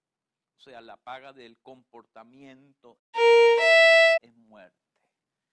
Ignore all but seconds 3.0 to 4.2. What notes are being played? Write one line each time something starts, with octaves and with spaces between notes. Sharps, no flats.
A#4
E5